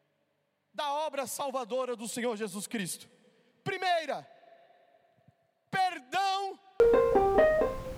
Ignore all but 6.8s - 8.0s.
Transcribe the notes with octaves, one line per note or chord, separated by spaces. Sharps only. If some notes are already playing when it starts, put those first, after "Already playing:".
Already playing: A#4
C5
G4
D#5
C5